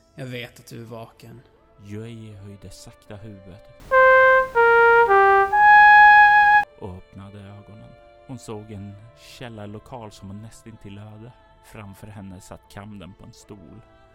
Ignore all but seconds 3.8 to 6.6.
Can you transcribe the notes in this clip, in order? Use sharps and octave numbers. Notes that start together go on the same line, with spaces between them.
C5
A#4
G4
G#5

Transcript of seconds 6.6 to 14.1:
och öppnade ögonen. Hon såg en källarlokal som var nästintill öde. Framför henne satt Camden på en stol.